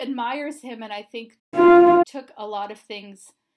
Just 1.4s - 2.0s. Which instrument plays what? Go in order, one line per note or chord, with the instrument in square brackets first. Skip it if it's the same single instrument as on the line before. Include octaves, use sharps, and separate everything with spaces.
[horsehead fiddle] F4